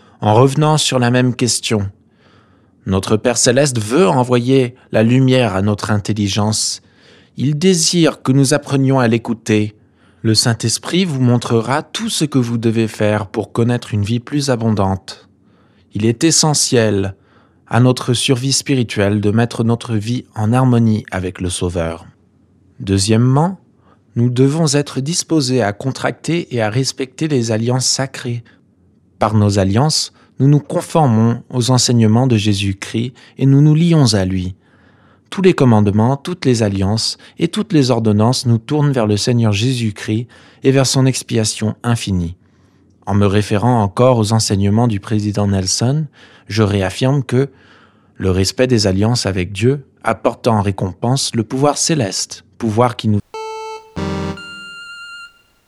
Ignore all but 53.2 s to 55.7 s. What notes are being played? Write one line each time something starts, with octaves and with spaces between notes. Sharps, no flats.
A4
F2 D#3 G3
F6